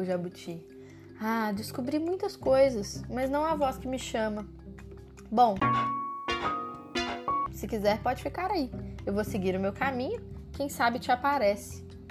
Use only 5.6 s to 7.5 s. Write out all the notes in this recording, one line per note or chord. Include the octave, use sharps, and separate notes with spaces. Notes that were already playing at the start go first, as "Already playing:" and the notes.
B2 A#3 C#4 F4 C#6
B3 F4 A#4 F5 C#6
D#6
B3 F4 B4 F5
C#6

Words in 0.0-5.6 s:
jabuti. Ah, descobri muitas coisas, mas não a voz que me chama. Bom,